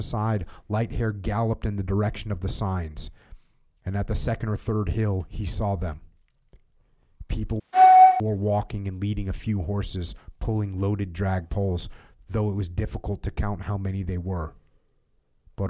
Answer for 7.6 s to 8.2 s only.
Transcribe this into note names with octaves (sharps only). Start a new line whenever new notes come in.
F#5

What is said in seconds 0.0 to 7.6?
aside, Lighthair galloped in the direction of the signs, and at the second or third hill, he saw them. People